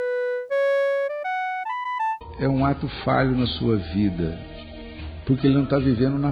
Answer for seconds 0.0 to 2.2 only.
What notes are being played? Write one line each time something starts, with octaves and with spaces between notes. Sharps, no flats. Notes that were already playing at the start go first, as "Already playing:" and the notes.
Already playing: B4
C#5
D5
F#5
A5
B5
B5
A5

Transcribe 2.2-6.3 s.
é um ato falho na sua vida, porque ele não está vivendo na